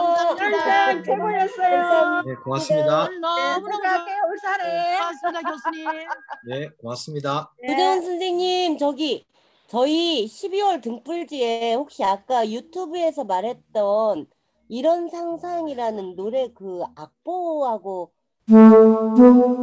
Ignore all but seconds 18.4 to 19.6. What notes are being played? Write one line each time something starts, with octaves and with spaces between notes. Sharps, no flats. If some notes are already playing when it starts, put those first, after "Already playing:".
A3
B3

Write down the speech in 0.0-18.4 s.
감사합니다. 최고였어요. 네, 고맙습니다. 오늘 너무너무 들어갈게요. 울산에. 고맙습니다 교수님. 네, 고맙습니다. 부대원 선생님, 저기 저희 12월 등불지에 혹시 아까 유튜브에서 말했던 이런 상상이라는 노래 그 악보하고